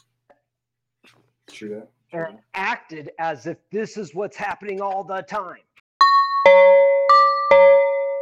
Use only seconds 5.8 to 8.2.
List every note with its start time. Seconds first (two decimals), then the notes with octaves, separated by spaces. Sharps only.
6.01 C#6
6.46 C#5
7.09 D6
7.51 C#5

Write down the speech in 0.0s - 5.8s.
True that. and acted as if this is what's happening all the time.